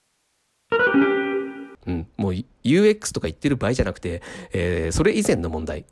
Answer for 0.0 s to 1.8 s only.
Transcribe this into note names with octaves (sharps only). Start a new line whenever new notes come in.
A#4
B4
G4
C#4
G4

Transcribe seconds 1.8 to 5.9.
うん。もう UX とか言ってる場合じゃなくて、えー、それ以前の問題。